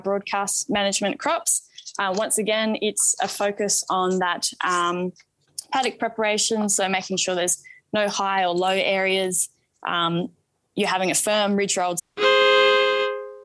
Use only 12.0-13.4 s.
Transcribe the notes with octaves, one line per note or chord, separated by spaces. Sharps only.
G#4 C5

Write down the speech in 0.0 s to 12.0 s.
broadcast management crops. Uh, once again, it's a focus on that um, paddock preparation, so making sure there's no high or low areas. Um, you're having a firm ridge rolled